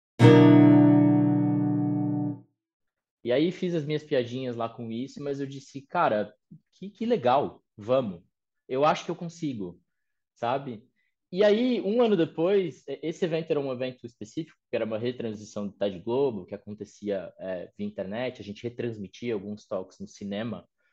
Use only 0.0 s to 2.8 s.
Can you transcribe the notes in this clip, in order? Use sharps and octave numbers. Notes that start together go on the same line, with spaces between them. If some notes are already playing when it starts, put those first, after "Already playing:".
B2 D3 F#3 D4 E4 A#4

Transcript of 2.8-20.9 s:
E aí fiz as minhas piadinhas lá com isso, mas eu disse, cara, que, que legal, vamos. Eu acho que eu consigo, sabe? E aí, um ano depois, esse evento era um evento específico, que era uma retransição do TED Globo, que acontecia é, via internet, a gente retransmitia alguns talks no cinema,